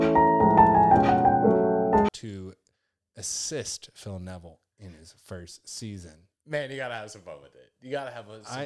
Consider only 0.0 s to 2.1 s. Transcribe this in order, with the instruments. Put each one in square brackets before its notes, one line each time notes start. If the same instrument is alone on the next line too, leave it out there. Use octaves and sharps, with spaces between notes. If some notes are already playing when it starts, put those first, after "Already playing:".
Already playing: [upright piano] E3 A3 C#4
[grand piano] A#5
[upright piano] A2 F3 G#3 [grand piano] A#5
[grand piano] A5
G#5
[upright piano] B2 G#3 C#4 F4 [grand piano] G5
[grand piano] F#5
G5
[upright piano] F#3 A3 C#4
[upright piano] G#3 [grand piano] A5